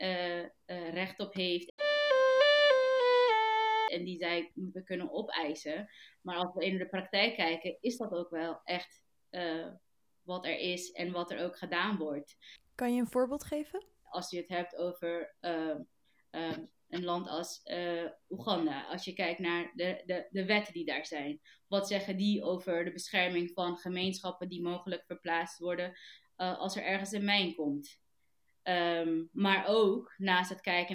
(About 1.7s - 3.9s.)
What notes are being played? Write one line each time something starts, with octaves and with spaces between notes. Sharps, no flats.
D5
C5
D5
C5
B4
A4